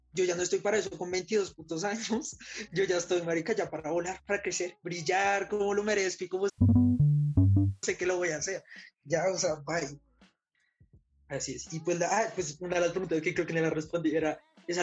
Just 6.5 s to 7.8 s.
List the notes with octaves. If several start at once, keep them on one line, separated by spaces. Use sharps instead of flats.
G2 B3
A#3
B3
D3
G2 C#4
D4